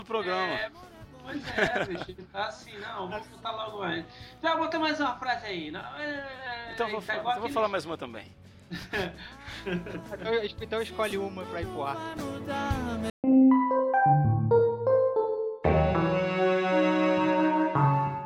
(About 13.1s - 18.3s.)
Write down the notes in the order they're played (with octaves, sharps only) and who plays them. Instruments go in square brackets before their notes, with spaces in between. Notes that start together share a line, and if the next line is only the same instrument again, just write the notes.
[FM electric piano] C4
B5
C5
G5
D3
A2
A#4
C5
A4
[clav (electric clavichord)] D#2 A4 [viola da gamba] F#3 C#5
[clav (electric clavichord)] E3
[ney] F#4
D#4
[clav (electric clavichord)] C#3 [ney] A5